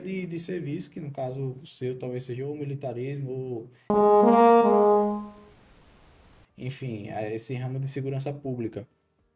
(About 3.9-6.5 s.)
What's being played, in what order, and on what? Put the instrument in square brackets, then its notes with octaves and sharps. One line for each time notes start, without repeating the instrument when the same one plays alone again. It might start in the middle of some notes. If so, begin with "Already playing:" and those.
Already playing: [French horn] G#3
A#3
G#3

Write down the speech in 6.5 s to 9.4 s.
enfim, é esse ramo de segurança pública.